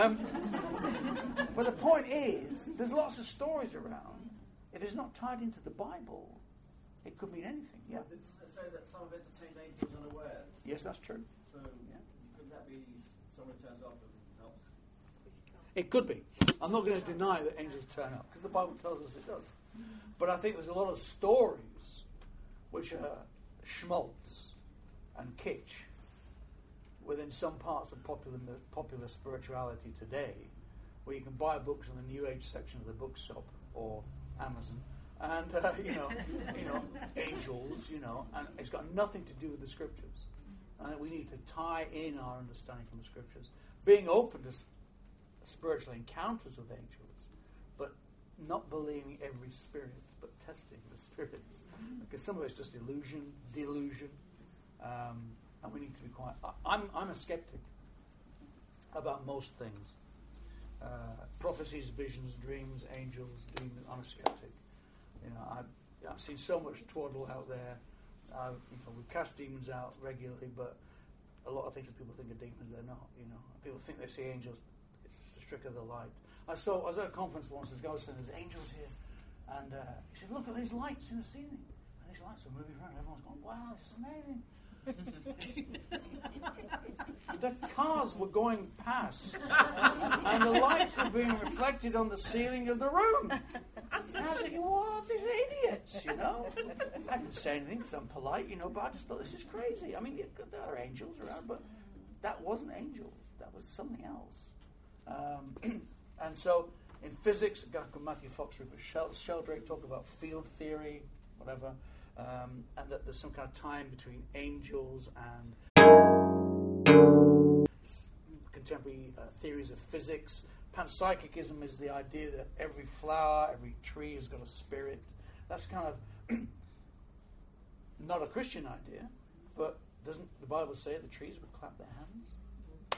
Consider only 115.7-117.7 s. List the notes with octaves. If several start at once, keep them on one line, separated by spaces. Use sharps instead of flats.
F#2 G#3 D#4 E4 G#4 E5
F#2 D3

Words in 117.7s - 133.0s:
s- contemporary uh, theories of physics. Panpsychism is the idea that every flower, every tree has got a spirit. That's kind of not a Christian idea, but doesn't the Bible say the trees will clap their hands